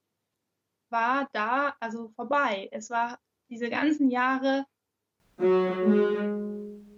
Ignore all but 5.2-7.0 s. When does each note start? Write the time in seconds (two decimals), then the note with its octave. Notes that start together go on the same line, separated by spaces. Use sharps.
5.42 F#3
5.84 G#3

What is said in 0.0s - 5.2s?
war da, also vorbei. Es war diese ganzen Jahre